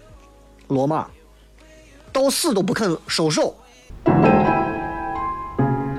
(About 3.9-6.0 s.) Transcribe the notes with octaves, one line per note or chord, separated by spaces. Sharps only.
F#1 G#2 D3 E3 E4 E5
G#3 E4 A4 C5 G5 D#7
E4 G5 G#5 B5
C6
C#3 G#4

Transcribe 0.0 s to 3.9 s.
罗马，到死都不肯收手，